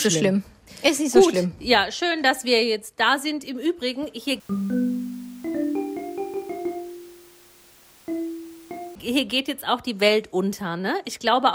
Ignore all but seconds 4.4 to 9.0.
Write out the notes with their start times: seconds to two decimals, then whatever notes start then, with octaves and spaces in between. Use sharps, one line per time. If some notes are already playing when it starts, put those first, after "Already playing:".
4.49 G3
4.70 B3
5.44 E4
5.55 D4
5.75 G4
5.97 F4
6.18 G4
6.34 G4
6.49 F4
6.65 F4
8.08 E4
8.71 F4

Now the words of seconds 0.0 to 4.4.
so schlimm. Ist nicht so Gut, schlimm. ja, schön, dass wir jetzt da sind. Im Übrigen, hier,